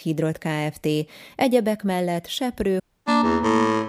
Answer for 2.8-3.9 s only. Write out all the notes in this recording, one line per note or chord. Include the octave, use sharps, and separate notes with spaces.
A#3 D4
E2
A2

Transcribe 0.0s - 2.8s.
Hidrot Kft. egyebek mellett seprő,